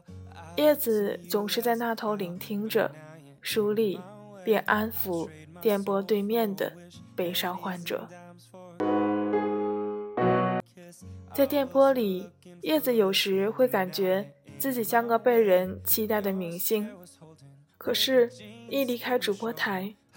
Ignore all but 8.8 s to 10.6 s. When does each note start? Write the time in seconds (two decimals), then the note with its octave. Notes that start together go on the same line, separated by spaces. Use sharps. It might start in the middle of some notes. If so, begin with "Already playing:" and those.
Already playing: G#2 G#3 F#4 B4
9.33 G#4
10.17 B2 F#3 F#4